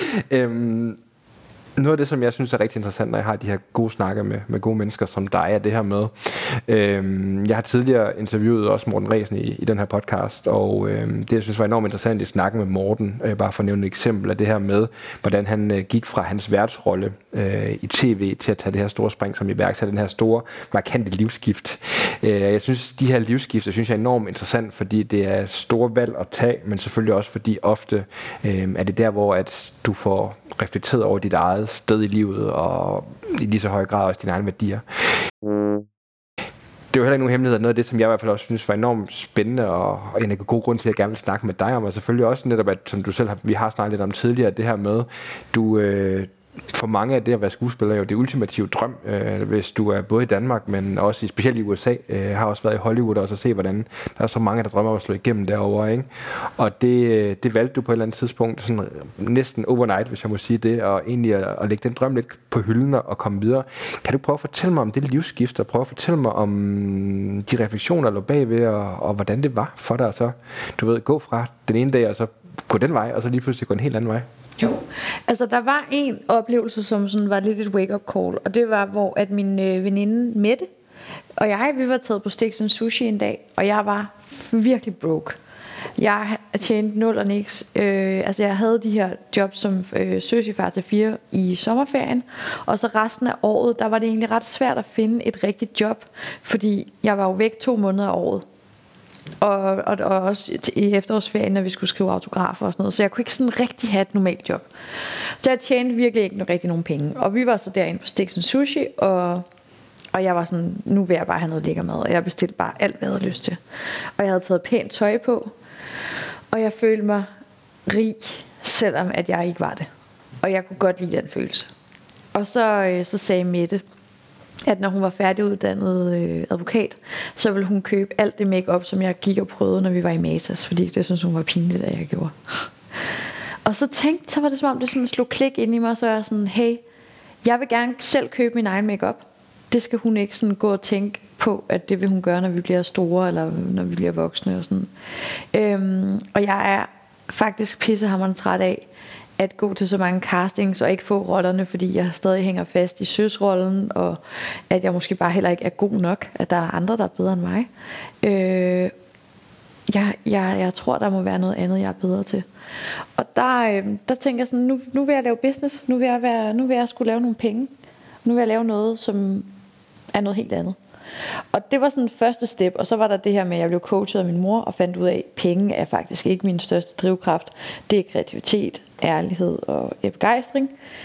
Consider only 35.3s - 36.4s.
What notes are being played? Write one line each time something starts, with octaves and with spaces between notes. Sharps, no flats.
G#2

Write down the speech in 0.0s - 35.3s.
Øhm, noget af det, som jeg synes er rigtig interessant, når jeg har de her gode snakke med, med gode mennesker som dig, er det her med. Øhm, jeg har tidligere interviewet også Morten Resen i, i den her podcast, og øhm, det, jeg synes var enormt interessant i snakke med Morten, øh, bare for at nævne et eksempel er det her med, hvordan han øh, gik fra hans værtsrolle øh, i tv til at tage det her store spring som iværksætter, den her store, markante livsskift. Øh, jeg synes, de her livsskifter synes jeg er enormt interessant, fordi det er store valg at tage, men selvfølgelig også fordi ofte øh, er det der, hvor at du får reflekteret over dit eget sted i livet, og i lige så høj grad også dine egne værdier.